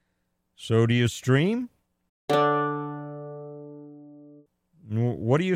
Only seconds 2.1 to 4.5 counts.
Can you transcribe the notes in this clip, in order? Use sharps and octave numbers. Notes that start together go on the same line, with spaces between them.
D3 D4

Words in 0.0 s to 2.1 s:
So, do you stream?